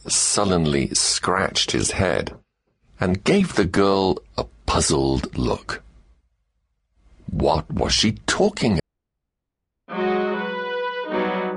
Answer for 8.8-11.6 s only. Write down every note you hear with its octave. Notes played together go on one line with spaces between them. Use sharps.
F#3 G#3 F#4 D#5
B4
F#3 G3 B3 D#4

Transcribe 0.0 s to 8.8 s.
sullenly scratched his head and gave the girl a puzzled look. What was she talking